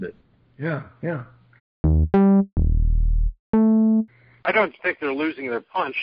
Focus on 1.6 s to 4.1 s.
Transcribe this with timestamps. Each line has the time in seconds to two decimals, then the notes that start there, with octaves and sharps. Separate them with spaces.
1.84 D#2
2.14 G3
2.57 D#1
3.53 A3